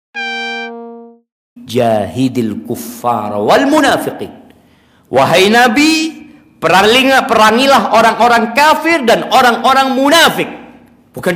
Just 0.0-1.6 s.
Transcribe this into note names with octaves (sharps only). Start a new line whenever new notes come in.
A#3 G5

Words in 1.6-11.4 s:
jahidil kuffar wal munafiqin. Wahai Nabi, perangilah, perangilah orang-orang kafir dan orang-orang munafik. Bukan